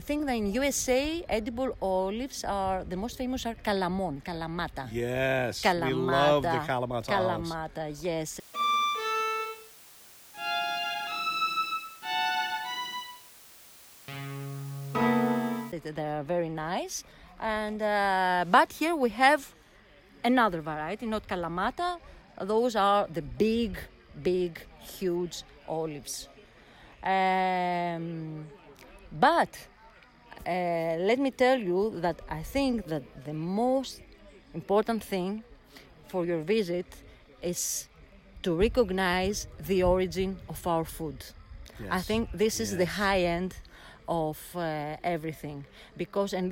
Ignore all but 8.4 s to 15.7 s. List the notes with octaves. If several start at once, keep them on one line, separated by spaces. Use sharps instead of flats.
D6
A4
F5 G#5
E6
F#5 A5
B5
C#3
A#3 B3 E4 A4 D#6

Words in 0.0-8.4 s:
think that in USA, edible olives are the most famous are Calamon, Kalamata. Yes, Kalamata. we love the Kalamata olives. Yes,